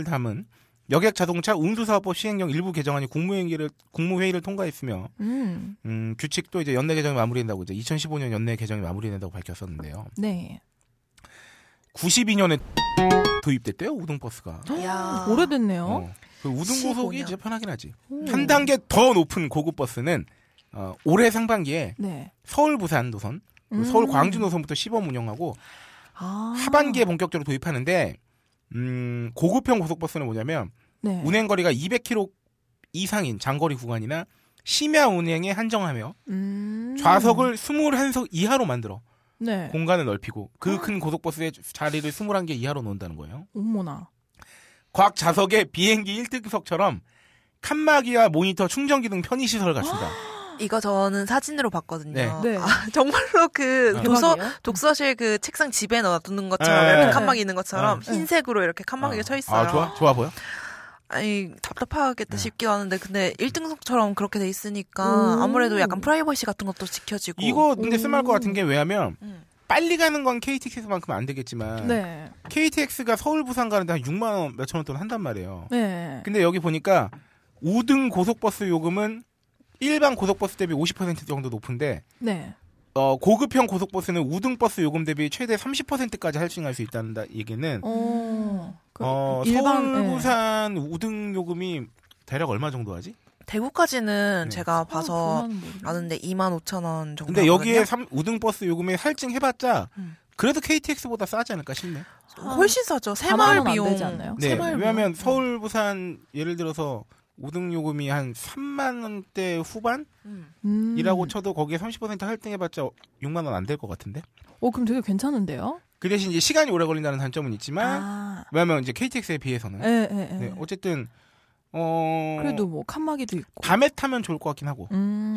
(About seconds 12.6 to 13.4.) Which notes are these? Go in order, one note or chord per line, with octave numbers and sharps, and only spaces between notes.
A#5
F#3
G#4
C#6